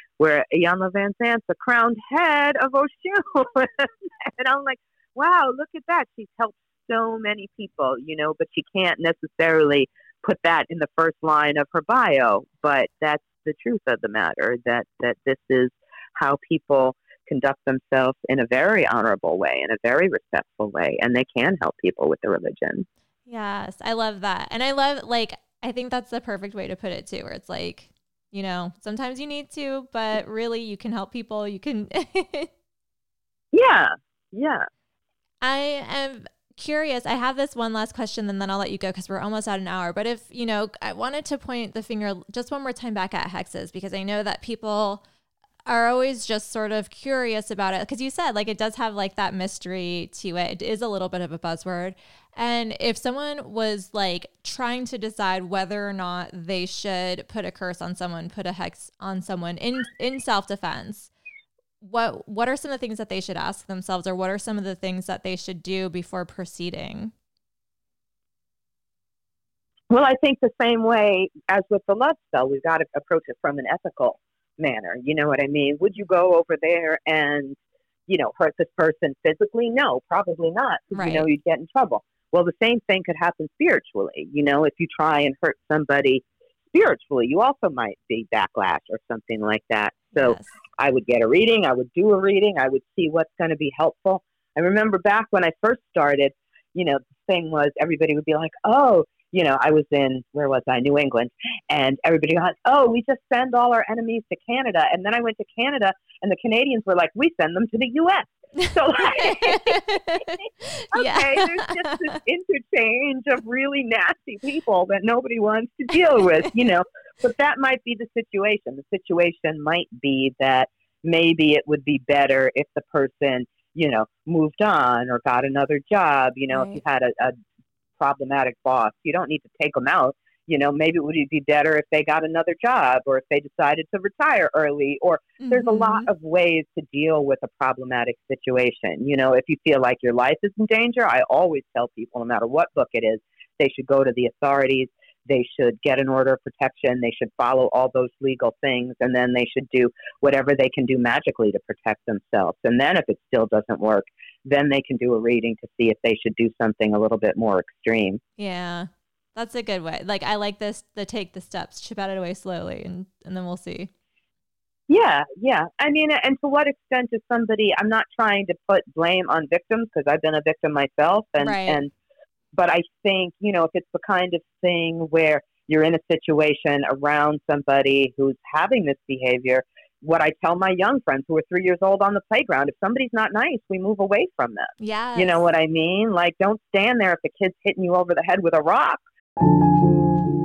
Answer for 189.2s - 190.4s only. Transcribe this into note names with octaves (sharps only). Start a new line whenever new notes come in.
G#5
F2 D3 F3 A5
G#5
F2 D3 F3
D3 F3